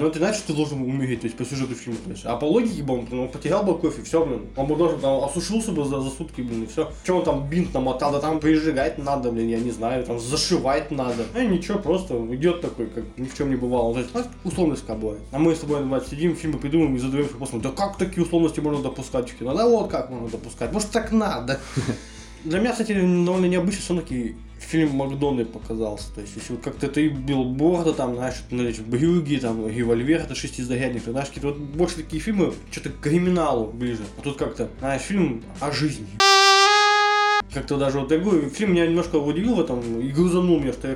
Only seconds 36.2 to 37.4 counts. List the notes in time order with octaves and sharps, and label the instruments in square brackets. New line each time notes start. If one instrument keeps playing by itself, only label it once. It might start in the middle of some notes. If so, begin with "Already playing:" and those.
Already playing: [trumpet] G4
G#4